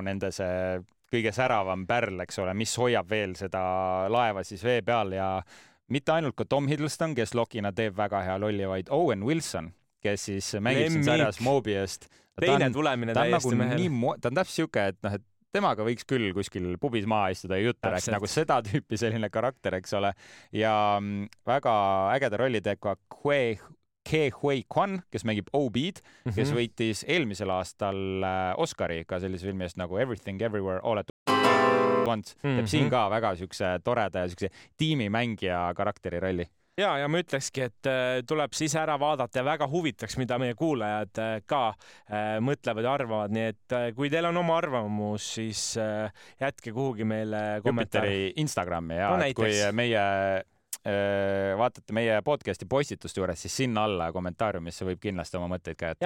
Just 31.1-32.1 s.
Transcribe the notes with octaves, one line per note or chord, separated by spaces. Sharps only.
G#2 C4 G4 B5
B2 E4 D5 F5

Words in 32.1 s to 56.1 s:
Once mm. -hmm. teeb siin ka väga siukse toreda ja siukse tiimimängija karakteri rolli ja, ja ma ütlekski, et äh, tuleb siis ära vaadata ja väga huvitaks, mida meie kuulajad äh, ka mõtlevad ja arvavad, nii et kui teil on oma arvamus, siis jätke kuhugi meile kommentaari. Instagrami ja no, kui meie vaatate meie podcast'i postituste juures, siis sinna alla kommentaariumisse võib kindlasti oma mõtteid ka jätta.